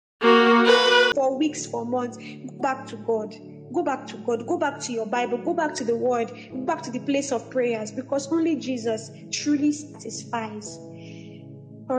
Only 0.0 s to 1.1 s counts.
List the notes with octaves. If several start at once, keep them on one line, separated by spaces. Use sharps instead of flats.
A#3 F#4
B4